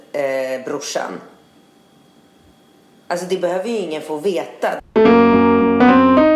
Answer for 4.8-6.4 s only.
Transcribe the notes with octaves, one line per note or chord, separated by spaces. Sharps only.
A3
F#2 A#3
F#2
F#2
B3
F#2 C4
D#4